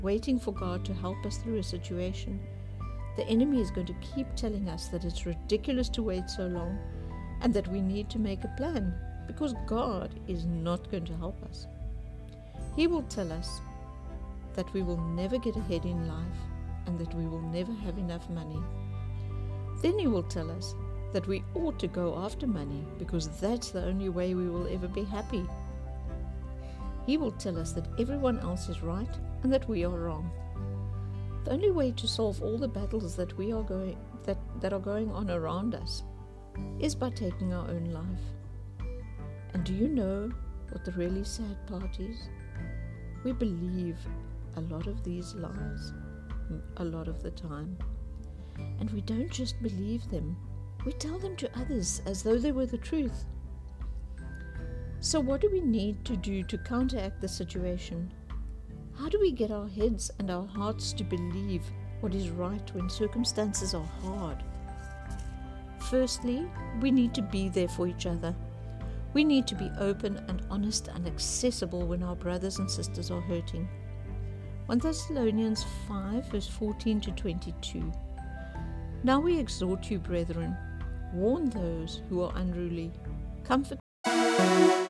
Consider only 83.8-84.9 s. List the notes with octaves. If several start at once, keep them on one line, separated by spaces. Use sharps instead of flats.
A#3 E4 F#5
F#3 E4 F#4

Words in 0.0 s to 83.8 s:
waiting for God to help us through a situation, the enemy is going to keep telling us that it's ridiculous to wait so long and that we need to make a plan because God is not going to help us. He will tell us that we will never get ahead in life and that we will never have enough money. Then He will tell us that we ought to go after money because that's the only way we will ever be happy. He will tell us that everyone else is right and that we are wrong. The only way to solve all the battles that we are going that, that are going on around us is by taking our own life. And do you know what the really sad part is? We believe a lot of these lies a lot of the time. And we don't just believe them, we tell them to others as though they were the truth. So, what do we need to do to counteract the situation? How do we get our heads and our hearts to believe what is right when circumstances are hard? Firstly, we need to be there for each other. We need to be open and honest and accessible when our brothers and sisters are hurting. 1 Thessalonians 5, verse 14 to 22. Now we exhort you, brethren, warn those who are unruly, comfort